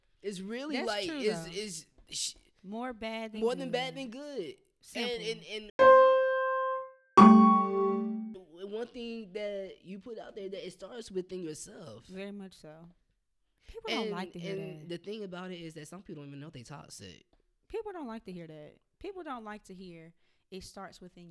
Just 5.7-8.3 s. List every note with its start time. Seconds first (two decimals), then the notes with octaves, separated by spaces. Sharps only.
5.79 C5
7.17 G3 A3 G4 C#6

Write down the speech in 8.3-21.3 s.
and one thing that you put out there that it starts within yourself. Very much so. People And, don't like to hear and that. the thing about it is that some people don't even know they toxic. People don't like to hear that. People don't like to hear it starts within